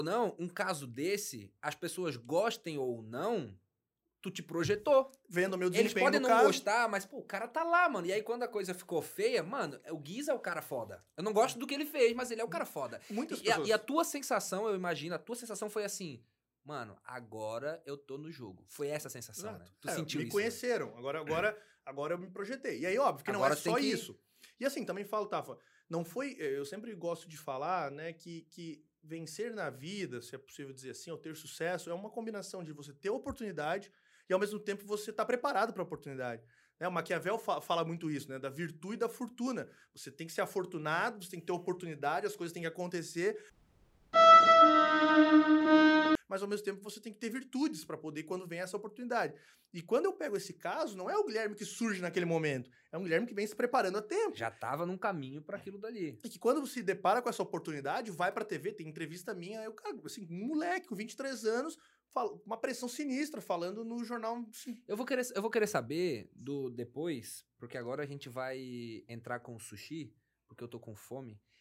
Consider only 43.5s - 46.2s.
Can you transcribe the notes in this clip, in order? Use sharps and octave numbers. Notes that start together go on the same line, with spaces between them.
E5
D#4
D#4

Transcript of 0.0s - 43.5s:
não, um caso desse, as pessoas gostem ou não, tu te projetou. Vendo meu desempenho Eles podem não caso. gostar, mas, pô, o cara tá lá, mano. E aí, quando a coisa ficou feia, mano, o Guiz é o cara foda. Eu não gosto do que ele fez, mas ele é o cara foda. Muitas e, pessoas. A, e a tua sensação, eu imagino, a tua sensação foi assim mano, agora eu tô no jogo. Foi essa a sensação, Exato. né? Tu é, sentiu me isso. Me conheceram. Né? Agora, agora, agora eu me projetei. E aí, óbvio que agora não é só que... isso. E assim, também falo, Tafa, não foi. Eu sempre gosto de falar, né, que, que vencer na vida, se é possível dizer assim, ou ter sucesso, é uma combinação de você ter oportunidade e ao mesmo tempo você estar tá preparado para a oportunidade. Né? O Maquiavel fa fala muito isso, né? Da virtude e da fortuna. Você tem que ser afortunado, você tem que ter oportunidade, as coisas têm que acontecer,